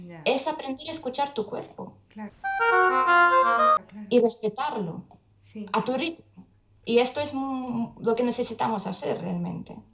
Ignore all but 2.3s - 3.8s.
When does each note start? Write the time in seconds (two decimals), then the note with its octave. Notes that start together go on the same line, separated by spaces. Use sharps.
2.44 G5
2.60 A#4
2.72 F#4
2.90 C4
3.07 F4
3.31 C5
3.44 A#3
3.59 D#5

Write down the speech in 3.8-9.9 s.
y respetarlo a tu ritmo. Y esto es lo que necesitamos hacer realmente.